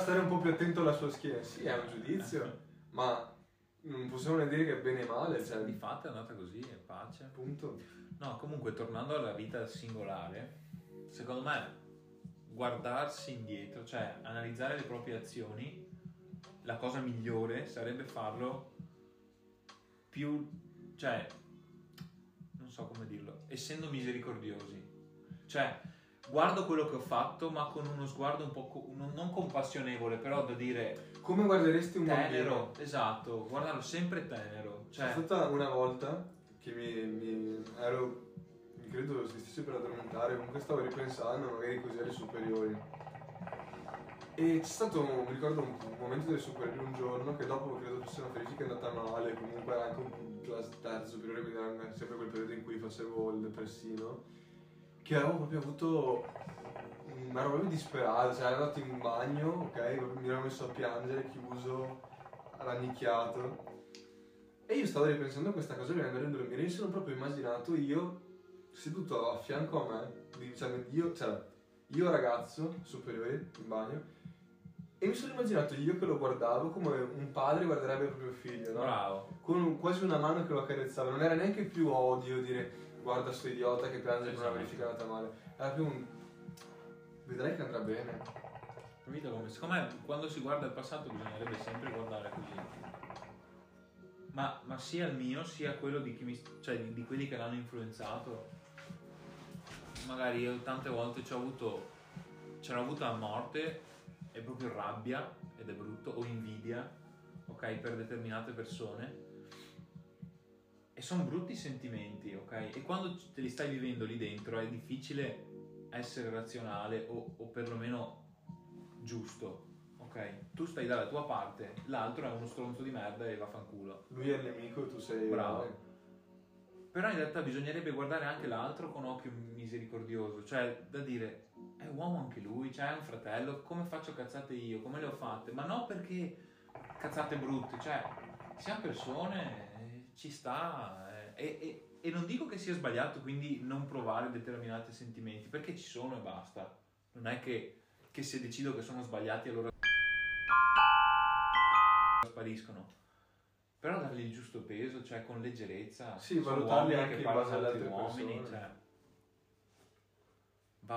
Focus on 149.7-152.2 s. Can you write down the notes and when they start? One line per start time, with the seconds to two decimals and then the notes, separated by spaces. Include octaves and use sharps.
149.83 G#6 D7 G7
150.48 C6 D6 F6 D#7
150.76 G#5 A5 D6 F#6 E7 F#7
151.54 C6 B6 G7
151.72 C6 D#6 D#7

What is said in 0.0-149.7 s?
stare un po' più attento alla sua schiena. Sì, è un giudizio, ma non possiamo ne dire che è bene e male, cioè, Di fatto è andata così, è pace. appunto. No, comunque tornando alla vita singolare, secondo me guardarsi indietro, cioè analizzare le proprie azioni, la cosa migliore sarebbe farlo più, cioè, non so come dirlo, essendo misericordiosi. Cioè, guardo quello che ho fatto, ma con uno sguardo un po' co- non, compassionevole, però da dire Come guarderesti un tenero, bambino? esatto, guardarlo sempre tenero. C'è Cioè, stata una volta che mi, mi- ero, credo si stesse per addormentare, comunque stavo ripensando, magari così alle superiori. E c'è stato, mi ricordo, un, un momento delle superiori un giorno che dopo credo fosse una verifica andata male, comunque anche un classe terza superiore, quindi era sempre quel periodo in cui facevo il depressino, che avevo proprio avuto, mi ero proprio disperato, cioè ero andato in bagno, ok, mi ero messo a piangere, chiuso, rannicchiato. E io stavo ripensando a questa cosa prima di andare a dormire, mi sono proprio immaginato io seduto a fianco a me, di- cioè io, cioè, io ragazzo superiore in bagno, e mi sono immaginato io che lo guardavo come un padre guarderebbe il proprio figlio, no? bravo. Con un- quasi una mano che lo accarezzava, non era neanche più odio dire guarda sto idiota che piange per una Esatto. verifica andata male, era più un vedrai che andrà bene. Capito come? Secondo me quando si guarda il passato bisognerebbe sempre guardare così. Ma, ma sia il mio sia quello di, chi mi, cioè di, di quelli che l'hanno influenzato. Magari io tante volte ci ho avuto, c'era avuta a morte e proprio rabbia, ed è brutto, o invidia, ok, per determinate persone. E sono brutti sentimenti, ok? E quando te li stai vivendo lì dentro è difficile essere razionale o, o perlomeno giusto, ok? Tu stai dalla tua parte, l'altro è uno stronzo di merda e vaffanculo. Lui è il nemico, tu sei Bravo. Però in realtà bisognerebbe guardare anche l'altro con occhio misericordioso, cioè da dire, è uomo anche lui, cioè è un fratello, come faccio cazzate io, come le ho fatte? Ma no perché cazzate brutte, cioè siamo persone, ci sta, eh, e, e- e non dico che sia sbagliato quindi non provare determinati sentimenti, perché ci sono e basta, non è che, che se decido che sono sbagliati allora